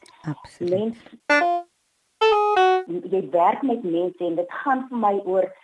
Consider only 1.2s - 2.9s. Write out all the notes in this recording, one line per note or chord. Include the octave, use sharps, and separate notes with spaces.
D4
F4
A4
G#4
F#4